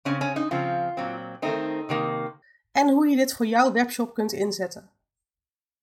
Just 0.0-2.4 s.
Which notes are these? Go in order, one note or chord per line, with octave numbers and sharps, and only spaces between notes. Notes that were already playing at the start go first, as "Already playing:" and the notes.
C#3 F#3 C4 C#4
C#4
D#4
C#3 F3 C4 F4
A#2 F#3 C4
D#3 A3 C4 D#4
C3 D#3 A#3